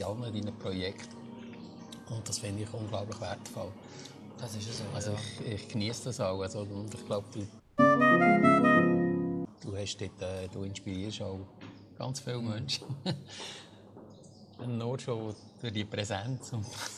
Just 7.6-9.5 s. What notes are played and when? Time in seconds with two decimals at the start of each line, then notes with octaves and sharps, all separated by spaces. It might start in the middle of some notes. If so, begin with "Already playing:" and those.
7.79 C#3 D5
7.95 B3
8.01 D#5
8.11 F3
8.21 F5
8.26 G#3
8.43 C#3 E5
8.58 B3
8.64 D#5
8.75 F3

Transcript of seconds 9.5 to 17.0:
du, hast dort, äh, du inspirierst auch ganz viele Menschen. Nur schon durch die Präsenz und